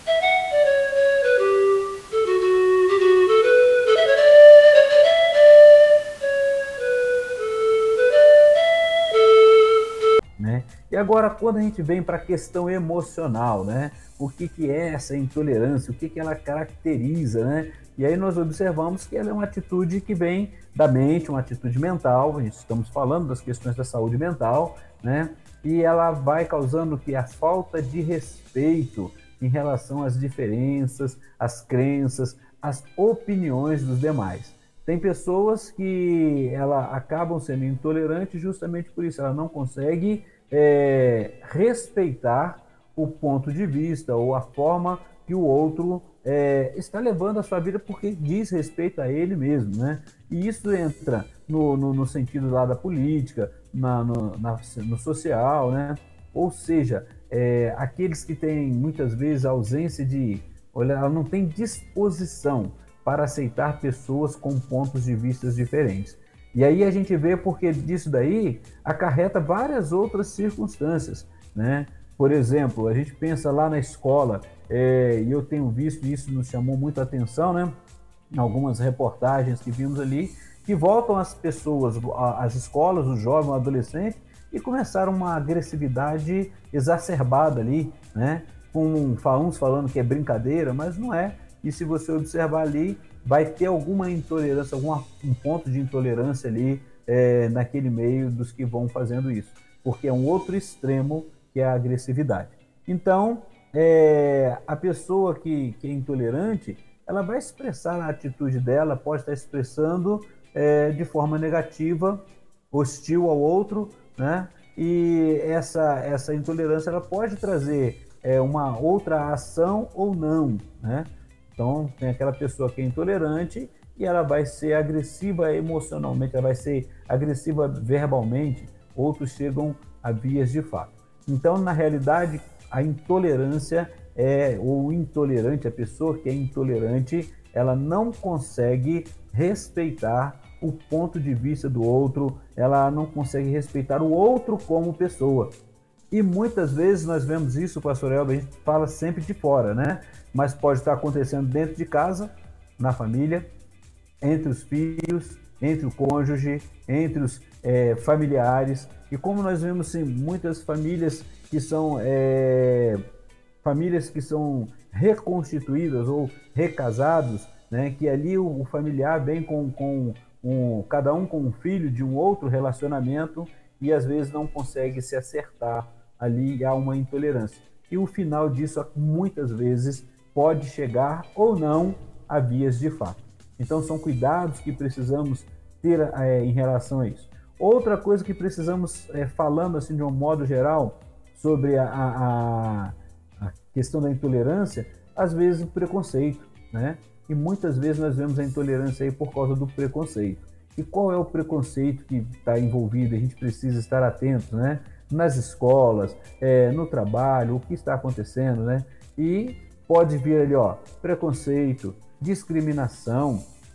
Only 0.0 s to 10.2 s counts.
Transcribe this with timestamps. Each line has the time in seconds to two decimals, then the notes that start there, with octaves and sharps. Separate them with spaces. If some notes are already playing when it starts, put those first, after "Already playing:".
0.07 E5
0.21 F#5
0.51 D5
0.65 C#5
0.95 C#5
1.23 B4
1.39 G4
2.12 A4
2.26 F#4
2.41 F#4
2.89 G4
2.99 F#4
3.28 A4
3.43 B4
3.86 A4
3.97 E5
4.07 C#5
4.17 D5
4.74 C#5
4.90 D5
5.04 E5
5.33 D5
6.21 C#5
6.79 B4
7.38 A4
7.97 B4
8.11 D5
8.55 E5
9.12 A4
10.01 A4